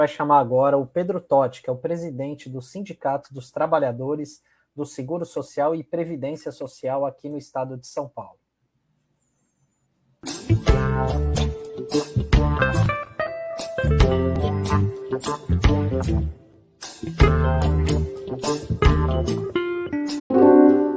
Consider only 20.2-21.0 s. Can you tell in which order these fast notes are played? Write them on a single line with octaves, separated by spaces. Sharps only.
C4 F#4 G4 D4